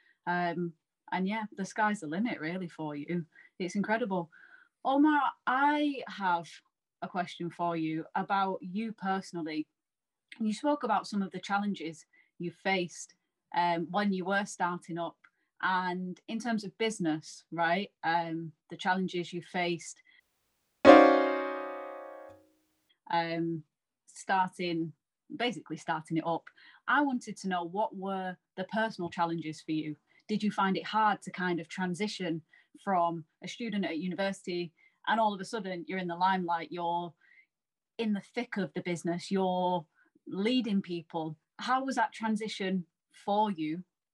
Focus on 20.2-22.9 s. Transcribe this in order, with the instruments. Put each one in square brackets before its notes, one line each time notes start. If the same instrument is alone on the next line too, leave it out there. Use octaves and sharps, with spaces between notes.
[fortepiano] C#4 D#4 F#4 C5 D5 F5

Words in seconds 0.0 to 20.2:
Um, and yeah, the sky's the limit really for you. It's incredible. Omar, I have a question for you about you personally. You spoke about some of the challenges you faced um, when you were starting up, and in terms of business, right? Um, the challenges you faced